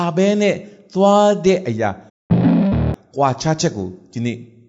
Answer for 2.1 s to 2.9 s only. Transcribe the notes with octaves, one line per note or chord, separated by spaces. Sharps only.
G2 B2 F3
F3 A3 B3 C#4
G3
D#2 A#2